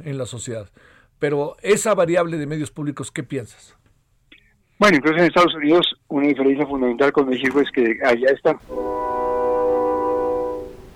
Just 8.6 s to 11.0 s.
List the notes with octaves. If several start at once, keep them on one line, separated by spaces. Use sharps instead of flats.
B3 D#4 F#4 G4 A4 B4